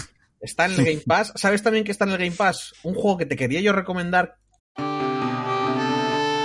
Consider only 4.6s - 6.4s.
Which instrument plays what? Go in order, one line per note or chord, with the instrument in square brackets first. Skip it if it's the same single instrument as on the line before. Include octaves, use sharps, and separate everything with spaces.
[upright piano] D3 [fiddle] G4
[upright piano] C3
B2
[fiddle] G4
[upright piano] D3
C3
[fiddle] A4
[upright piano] D3
D3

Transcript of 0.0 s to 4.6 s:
Está en el Game Pass. ¿Sabes también que está en el Game Pass? Un juego que te quería yo recomendar